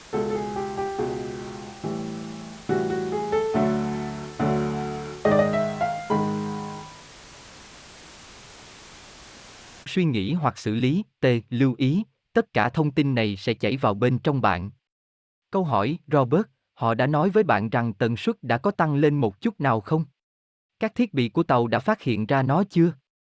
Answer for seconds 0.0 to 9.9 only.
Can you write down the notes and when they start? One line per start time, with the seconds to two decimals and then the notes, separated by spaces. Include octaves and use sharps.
0.13 C#2 B2 G#3 A4
0.30 A4
0.35 G#4
0.56 G4
0.77 G4
0.98 C#2 B2 G#3
1.83 A2 E3 G3
2.69 A2 E3 G3 F#4
2.90 F#4
3.12 G#4
3.32 A4
3.54 D2 D3 F#3 A3
4.39 D2 D3 F#3 A3
5.25 G#2 D#3 G#3 D#5
5.31 D5
5.39 D#5
5.53 E5
5.81 F5
6.10 G#2 D#3 G#3 B5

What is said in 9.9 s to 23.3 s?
suy nghĩ hoặc xử lý, t, lưu ý, tất cả thông tin này sẽ chảy vào bên trong bạn. Câu hỏi, Robert, họ đã nói với bạn rằng tần suất đã có tăng lên một chút nào không? Các thiết bị của tàu đã phát hiện ra nó chưa?